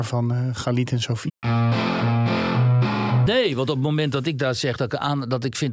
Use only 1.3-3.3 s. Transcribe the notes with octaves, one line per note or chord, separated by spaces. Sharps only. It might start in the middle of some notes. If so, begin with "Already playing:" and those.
A#2
F3 A3 C4
A#2
F3 A3 C4
B2
G#3 C#4 F#4
B2